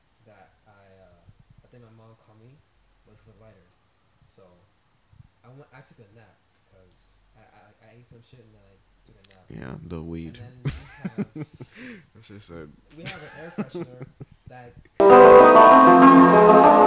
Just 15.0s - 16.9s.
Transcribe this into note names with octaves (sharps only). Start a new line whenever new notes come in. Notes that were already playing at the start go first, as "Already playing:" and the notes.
Already playing: G3 E4 A#4
B3 C5
A3 B4
D#4
A3
C4
F3
C4
F3
G#3
G#3
D4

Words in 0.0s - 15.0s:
that I, uh, I think my mom called me was because of lighter. So, I went, I took a nap because I, I, I ate some shit and then I took a nap. Yeah, the weed. And then we have That's just said. we have an air freshener that